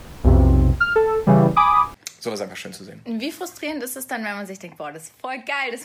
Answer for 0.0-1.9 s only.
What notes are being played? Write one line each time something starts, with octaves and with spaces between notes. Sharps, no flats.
B1 F2 C3
F6
A4
C#3 E3 G3
G#5 B5 D6 D#6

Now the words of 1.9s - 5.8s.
sowas einfach schön zu sehen. Wie frustrierend ist es dann, wenn man sich denkt, boah, das ist voll geil, das